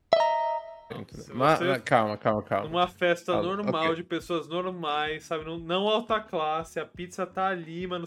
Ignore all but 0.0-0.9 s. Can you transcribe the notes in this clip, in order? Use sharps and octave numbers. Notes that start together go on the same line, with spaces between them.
D#5 E5 A#5